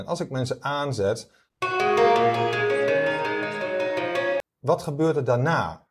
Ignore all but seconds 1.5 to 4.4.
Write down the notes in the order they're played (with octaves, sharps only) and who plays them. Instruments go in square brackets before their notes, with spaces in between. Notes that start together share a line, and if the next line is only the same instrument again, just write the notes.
[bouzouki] F#4
G#3
A#3
A#2
G#4
G#3
C#4
D#3
D#4
G#3
D#4
F#3
D#4
F3
C#4